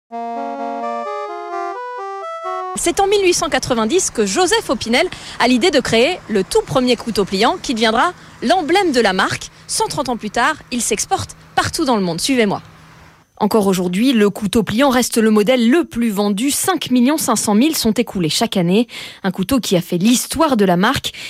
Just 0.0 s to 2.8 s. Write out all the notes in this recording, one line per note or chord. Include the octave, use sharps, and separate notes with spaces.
A#3
C#4
A#3
D5
G#4
F4
G4
B4
G4
E5
F#4